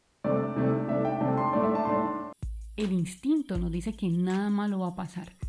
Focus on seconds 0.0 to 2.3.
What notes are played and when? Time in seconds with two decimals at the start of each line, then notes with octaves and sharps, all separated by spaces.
0.24 C3 A3 D4 D5
0.56 C3 A3 D4
0.88 C3 A3 D4 E5
1.05 G5
1.20 C3 A3 D4 A5
1.37 C6
1.53 A2 A3 D4 D5
1.63 E5
1.75 A5
1.85 A2 A3 D4 C6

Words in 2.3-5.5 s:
El instinto nos dice que nada malo va a pasar